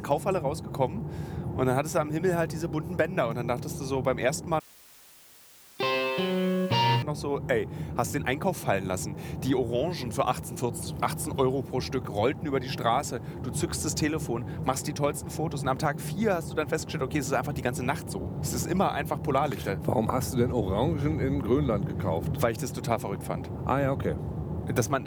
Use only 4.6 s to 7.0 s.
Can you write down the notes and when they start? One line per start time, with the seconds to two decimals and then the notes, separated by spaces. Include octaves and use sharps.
5.80 G4 C5
6.18 F#3
6.71 B2 A#4 C#5 A#5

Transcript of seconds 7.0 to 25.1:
noch so, ey, hast den Einkauf fallen lassen. Die Orangen für 18, 14, 18 Euro pro Stück rollten über die Straße. Du zückst das Telefon, machst die tollsten Fotos und am Tag vier hast du dann festgestellt, okay, es ist einfach die ganze Nacht so. Es ist immer einfach Polarlichter, Warum hast du denn Orangen in Grönland gekauft? weil ich das total verrückt fand. Ah ja, okay. Dass man